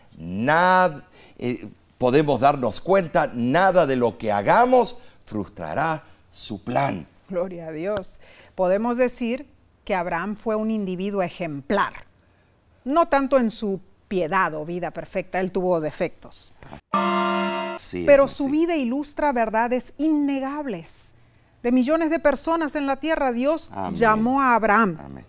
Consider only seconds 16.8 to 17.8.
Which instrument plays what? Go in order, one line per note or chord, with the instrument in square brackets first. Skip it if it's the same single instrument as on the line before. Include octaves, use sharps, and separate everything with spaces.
[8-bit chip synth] G3 [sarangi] F4 [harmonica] E5 A#5 [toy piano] D6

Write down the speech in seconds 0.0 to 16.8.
nada, eh, podemos darnos cuenta, nada de lo que hagamos frustrará su plan. Gloria a Dios. Podemos decir que Abraham fue un individuo ejemplar, no tanto en su piedad o vida perfecta, él tuvo defectos,